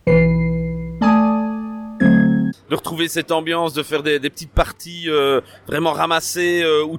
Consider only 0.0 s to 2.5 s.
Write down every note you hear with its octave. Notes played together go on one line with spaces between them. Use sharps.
B1 E3 B4 C7
A3 D5 G#5 A5 D#6
D2 F#3 A3 C4 G#6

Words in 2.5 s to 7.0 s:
de retrouver cette ambiance, de faire des, des petites parties euh, vraiment ramassées euh, où